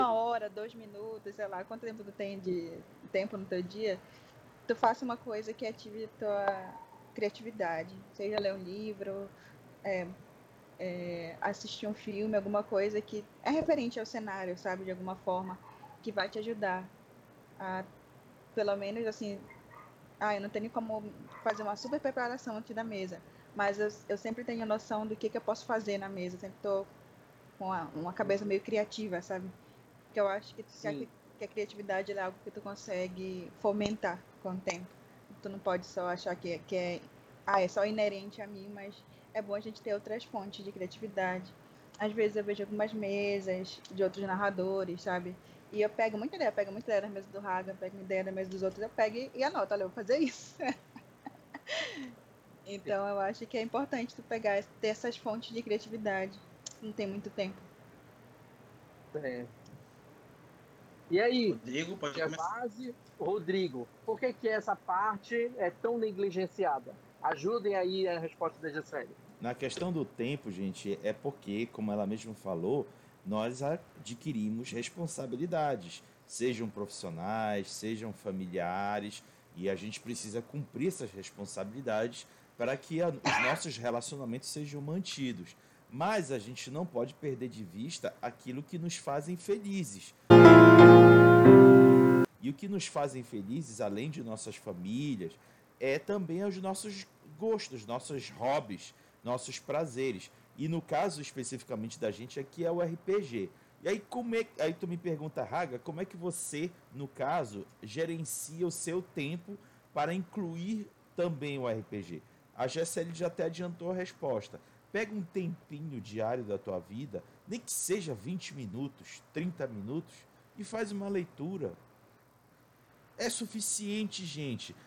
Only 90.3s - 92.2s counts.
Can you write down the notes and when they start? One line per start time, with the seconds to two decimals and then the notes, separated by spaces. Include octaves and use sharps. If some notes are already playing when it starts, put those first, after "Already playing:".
Already playing: A#2 F3 G#3 F4
90.45 E4
90.78 A#2 F3 G#3 F4
91.45 C3 G3